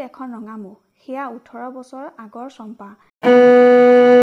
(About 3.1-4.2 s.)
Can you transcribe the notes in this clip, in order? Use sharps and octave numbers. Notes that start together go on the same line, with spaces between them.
B3